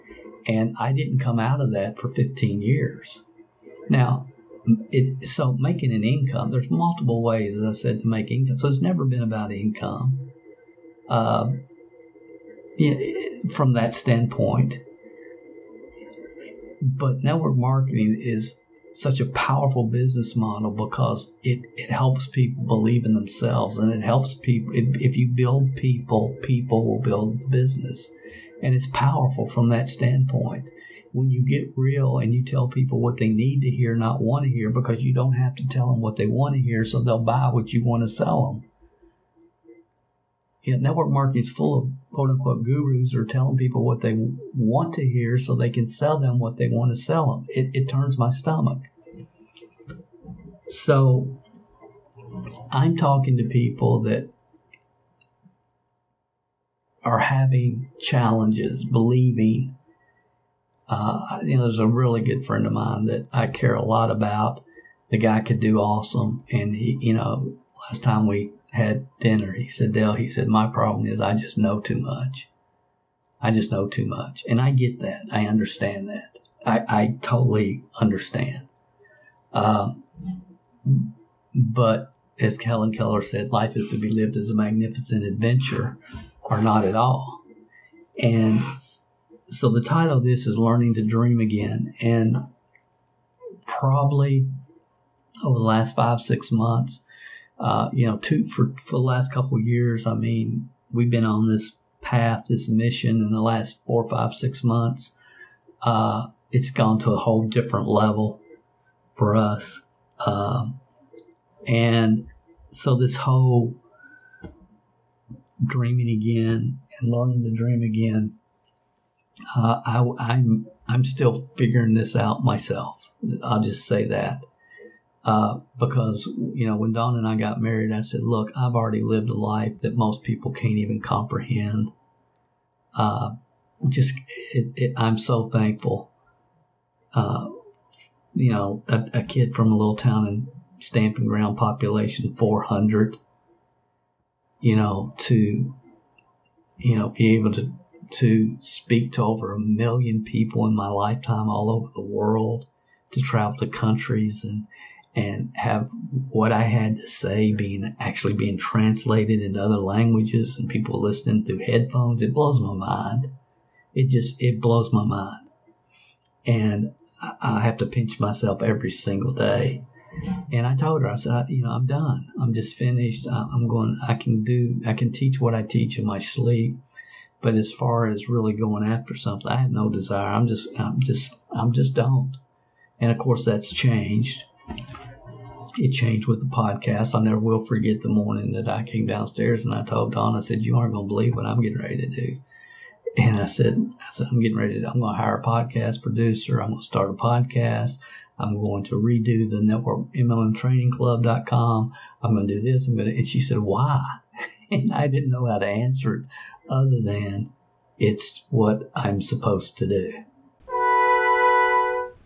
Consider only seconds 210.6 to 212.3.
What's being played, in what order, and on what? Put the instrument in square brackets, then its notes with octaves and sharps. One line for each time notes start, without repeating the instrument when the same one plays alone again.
[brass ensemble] F#4 A4 B4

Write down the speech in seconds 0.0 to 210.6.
And I didn't come out of that for 15 years. Now, it, so making an income, there's multiple ways, as I said, to make income. So it's never been about income. Uh, yeah, from that standpoint. But network marketing is such a powerful business model because it, it helps people believe in themselves and it helps people. If, if you build people, people will build the business. And it's powerful from that standpoint. When you get real and you tell people what they need to hear, not want to hear, because you don't have to tell them what they want to hear, so they'll buy what you want to sell them. Yet network marketing is full of quote unquote gurus who are telling people what they want to hear so they can sell them what they want to sell them. It, it turns my stomach. So I'm talking to people that are having challenges believing. Uh, you know, there's a really good friend of mine that I care a lot about. The guy could do awesome, and he, you know, last time we had dinner, he said, Dale, he said, my problem is I just know too much. I just know too much, and I get that. I understand that. I, I totally understand. Um, but as Helen Keller said, life is to be lived as a magnificent adventure or not at all. And so the title of this is Learning to Dream Again. And probably over the last five, six months, uh, you know, two, for, for the last couple years, I mean, we've been on this path, this mission in the last four, five, six months. Uh, it's gone to a whole different level for us. Um, and so this whole dreaming again and learning to dream again, uh, I, am I'm, I'm still figuring this out myself. I'll just say that. Uh, because you know when Dawn and I got married, I said, "Look, I've already lived a life that most people can't even comprehend." Uh, just, it, it, I'm so thankful. Uh, you know, a, a, kid from a little town in Stamping Ground population 400 you know to you know be able to to speak to over a million people in my lifetime all over the world to travel to countries and and have what I had to say being actually being translated into other languages and people listening through headphones it blows my mind. It just it blows my mind. And I have to pinch myself every single day and I told her, I said, you know, I'm done. I'm just finished. I'm going, I can do, I can teach what I teach in my sleep. But as far as really going after something, I have no desire. I'm just, I'm just, I'm just don't. And of course, that's changed. It changed with the podcast. I never will forget the morning that I came downstairs and I told Dawn, I said, you aren't going to believe what I'm getting ready to do. And I said, I said, I'm getting ready to, I'm going to hire a podcast producer. I'm going to start a podcast. I'm going to redo the network MLMtrainingclub.com. I'm going to do this. I'm going to, and she said, why? and I didn't know how to answer it other than it's what I'm supposed to do.